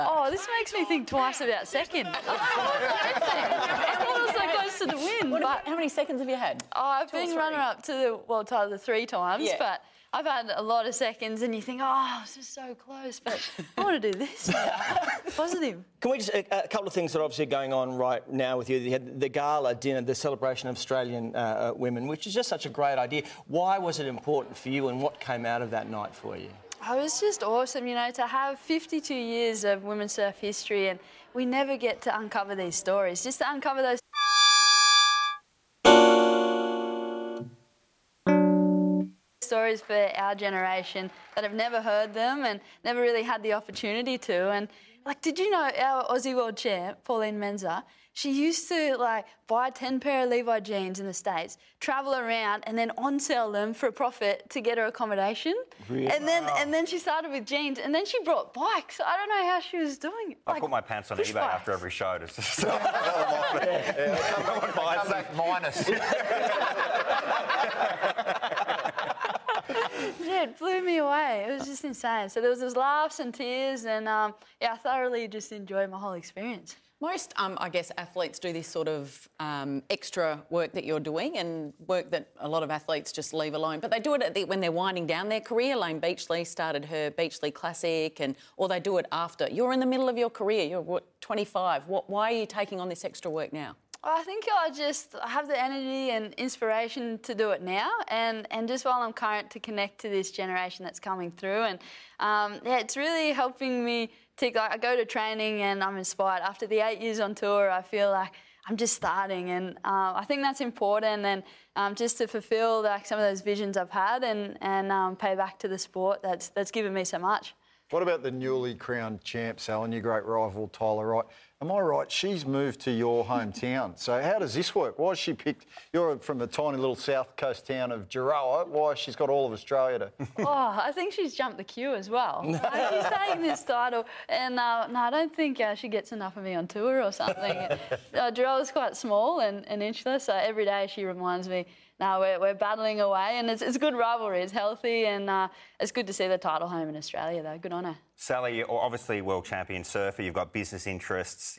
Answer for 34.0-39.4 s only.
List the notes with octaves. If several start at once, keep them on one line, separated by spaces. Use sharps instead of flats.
G#5 D6
A#3 C#4 D4 F4 F#4
F#3 D4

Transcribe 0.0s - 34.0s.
that. Oh, this makes me think twice about second. I thought was so close to the win. What but about- how many seconds have you had? Oh, I've Two been runner up to the well, Tyler three times, Yeah. but I've had a lot of seconds, and you think, oh, this is so close, but I want to do this. now. Positive. Can we just a, a couple of things that are obviously going on right now with you? You had the gala dinner, the celebration of Australian uh, uh, women, which is just such a great idea. Why was it important for you, and what came out of that night for you? Oh, it was just awesome, you know, to have 52 years of women's surf history, and we never get to uncover these stories. Just to uncover those